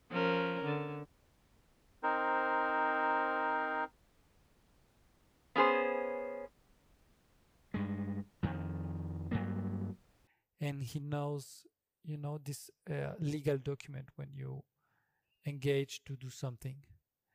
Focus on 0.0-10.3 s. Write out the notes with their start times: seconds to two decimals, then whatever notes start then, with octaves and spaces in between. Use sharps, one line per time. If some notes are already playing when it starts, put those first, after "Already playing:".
0.11 F3 C#4 A#4
0.65 D3
2.03 C4 D#4 A#4 C5
5.56 B3 C#4 G#4 C5
7.74 G2 G#3
8.43 F2 D#3
9.31 G2 F#3 A#3